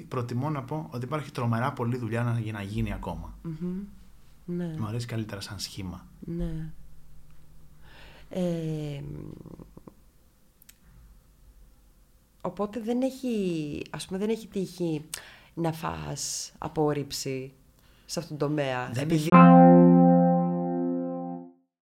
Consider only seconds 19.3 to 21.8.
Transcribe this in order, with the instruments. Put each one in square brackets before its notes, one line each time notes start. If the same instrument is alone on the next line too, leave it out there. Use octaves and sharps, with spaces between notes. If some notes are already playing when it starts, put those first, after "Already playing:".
[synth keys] F3 C4